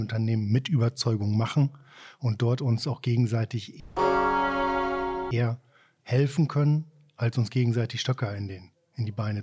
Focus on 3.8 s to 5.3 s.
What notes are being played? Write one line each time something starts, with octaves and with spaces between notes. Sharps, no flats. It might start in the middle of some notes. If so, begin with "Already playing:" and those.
C#3 F#3 C#4 D4 F5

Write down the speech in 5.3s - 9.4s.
eher helfen können, als uns gegenseitig Stöcker in, den, in die Beine